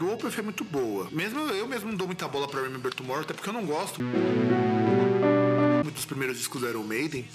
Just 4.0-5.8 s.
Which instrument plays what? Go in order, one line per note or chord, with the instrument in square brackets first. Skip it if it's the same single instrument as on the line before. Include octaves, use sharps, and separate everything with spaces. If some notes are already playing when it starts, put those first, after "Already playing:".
Already playing: [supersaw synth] B2
[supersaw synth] A2 [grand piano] F#3
[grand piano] F#4
[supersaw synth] B2 [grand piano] G3
[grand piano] D4
D4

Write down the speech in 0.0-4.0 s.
Do Opeth é muito boa. Mesmo eu mesmo não dou muita bola pra Remember Tomorrow, até porque eu não gosto